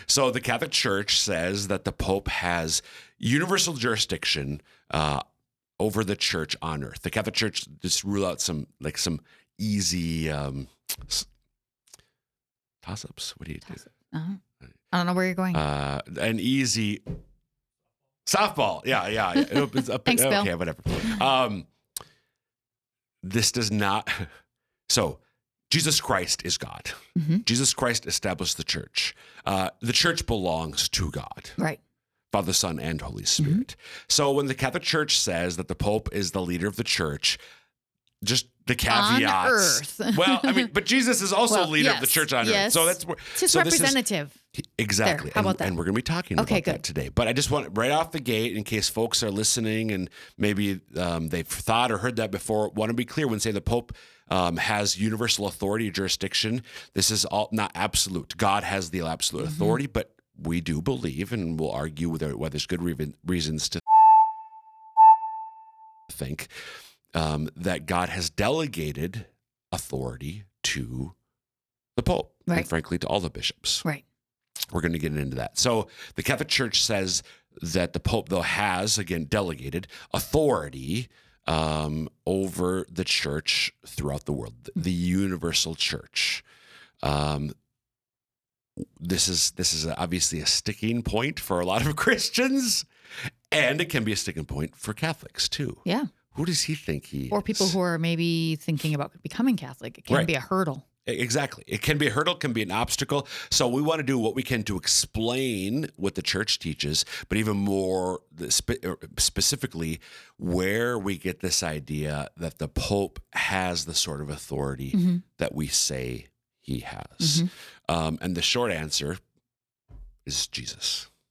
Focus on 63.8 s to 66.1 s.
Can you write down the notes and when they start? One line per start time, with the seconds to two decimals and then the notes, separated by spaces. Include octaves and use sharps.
63.88 A5
64.97 A5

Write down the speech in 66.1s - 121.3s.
think um, that God has delegated authority to the Pope, and frankly, to all the bishops. Right. We're going to get into that. So the Catholic Church says that the Pope, though, has again delegated authority um, over the Church throughout the world, the universal Church. Um, this is this is obviously a sticking point for a lot of Christians, and it can be a sticking point for Catholics too. Yeah. Who does he think he Or people who are maybe thinking about becoming Catholic. It can Right. be a hurdle. Exactly. It can be a hurdle, it can be an obstacle. So we want to do what we can to explain what the church teaches, but even more er, specifically, where we get this idea that the Pope has the sort of authority that we say he has. Um, and the short answer is Jesus.